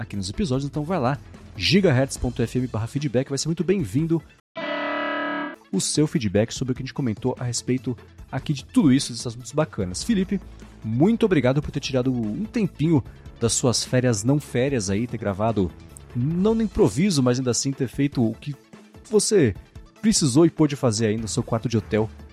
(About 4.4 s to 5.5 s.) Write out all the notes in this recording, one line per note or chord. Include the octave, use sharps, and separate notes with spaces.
D4 E4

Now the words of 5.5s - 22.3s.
o seu feedback sobre o que a gente comentou a respeito aqui de tudo isso, desses assuntos bacanas. Felipe, muito obrigado por ter tirado um tempinho das suas férias não férias aí, ter gravado não no improviso, mas ainda assim ter feito o que você precisou e pôde fazer aí no seu quarto de hotel